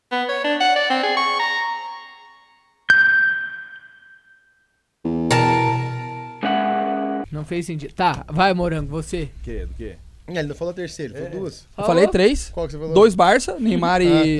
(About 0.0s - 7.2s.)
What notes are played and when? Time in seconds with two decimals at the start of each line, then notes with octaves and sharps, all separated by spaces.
0.12 B3
0.29 C#5
0.44 D4
0.60 F#5
0.76 D5
0.90 C4
1.03 G#4
1.17 C#6
1.40 A#5
2.90 G6
5.05 E2
5.31 B2 A#4 A5
6.43 G#3 C#4 A#4 E5 F#5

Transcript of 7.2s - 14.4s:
Não fez sentido. Tá, vai, Morango, você. Do quê? Do quê? Ele não falou terceiro, ele falou duas. Eu falei três. Qual que você falou? Dois Barça, Neymar e.